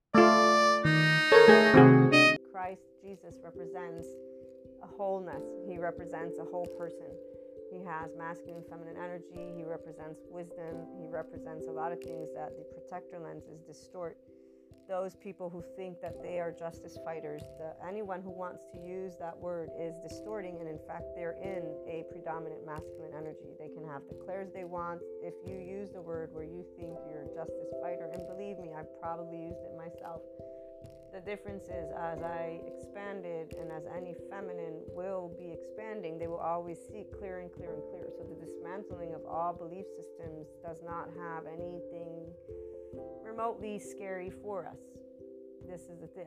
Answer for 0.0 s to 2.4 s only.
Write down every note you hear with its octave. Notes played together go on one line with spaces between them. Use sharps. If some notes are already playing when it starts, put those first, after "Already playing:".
A3 F4 D5
D#3 D#4
A4 A#4 C#5
A3 G#4
C3 D#3 C4 F#4 G#4
D4 D#5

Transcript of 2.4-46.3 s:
Christ, Jesus, represents a wholeness, He represents a whole person. He has masculine and feminine energy. He represents wisdom. He represents a lot of things that the protector lenses distort. Those people who think that they are justice fighters, the, anyone who wants to use that word is distorting, and in fact, they're in a predominant masculine energy. They can have the clairs they want. If you use the word where you think you're a justice fighter, and believe me, I've probably used it myself the difference is as I expanded and as any feminine will be expanding, they will always see clear and clear and clear. So the dismantling of all belief systems does not have anything remotely scary for us. This is the thing.